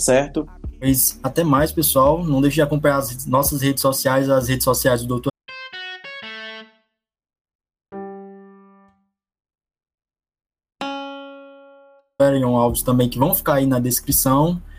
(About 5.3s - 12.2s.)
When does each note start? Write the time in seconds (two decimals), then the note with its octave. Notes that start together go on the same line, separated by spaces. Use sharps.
5.49 C5
5.73 F#4
6.05 C#5
6.23 A3
7.92 G3
10.81 C#4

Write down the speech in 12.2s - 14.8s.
Erion Alves também, que vão ficar aí na descrição.